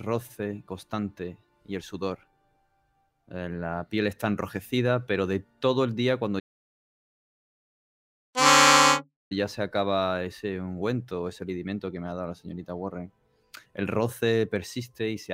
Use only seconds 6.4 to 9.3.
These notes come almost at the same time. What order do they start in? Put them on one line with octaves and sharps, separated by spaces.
C4 D3 C#4